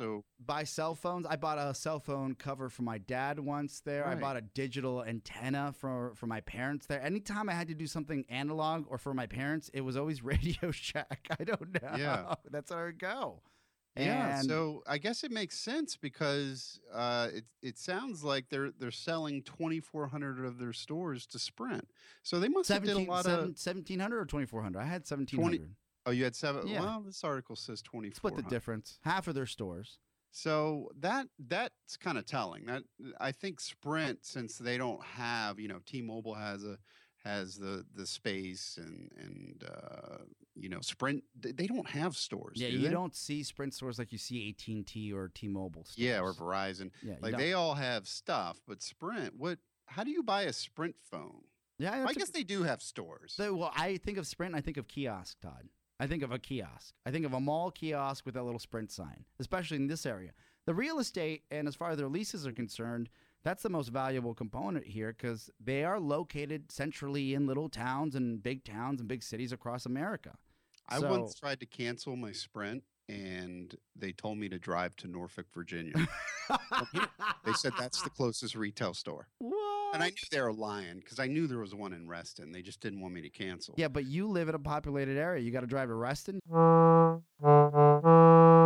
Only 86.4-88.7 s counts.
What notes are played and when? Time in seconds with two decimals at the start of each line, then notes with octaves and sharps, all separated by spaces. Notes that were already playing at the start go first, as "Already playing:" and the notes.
86.48 E3
87.42 D3
87.72 D3
88.04 E3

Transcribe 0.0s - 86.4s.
So Buy cell phones. I bought a cell phone cover for my dad once there. I bought a digital antenna for for my parents there. Anytime I had to do something analog or for my parents, it was always Radio Shack. I don't know. Yeah. That's where I go. yeah, so I guess it makes sense because uh, it it sounds like they're they're selling twenty four hundred of their stores to Sprint. So they must have did a lot of 1700 or 2400. I had 1700. Oh, you had seven. Yeah. Well, this article says twenty. Split the difference. Half of their stores. So that that's kind of telling. That I think Sprint, since they don't have, you know, T-Mobile has a has the the space and and uh, you know Sprint they don't have stores. Yeah, do you don't see Sprint stores like you see AT and T or T-Mobile. Stores. Yeah, or Verizon. yeah, Like don't. they all have stuff, but Sprint, what? How do you buy a Sprint phone? Yeah, I a guess good- they do have stores. So, well, I think of Sprint. I think of kiosk, Todd. I think of a kiosk. I think of a mall kiosk with a little Sprint sign, especially in this area. The real estate, and as far as their leases are concerned, that's the most valuable component here because they are located centrally in little towns and big towns and big cities across America. I So- once tried to cancel my Sprint, and they told me to drive to Norfolk, Virginia. they said that's the closest retail store. what? And I knew they were lying because I knew there was one in Reston. They just didn't want me to cancel. Yeah, but you live in a populated area. You got to drive to Reston.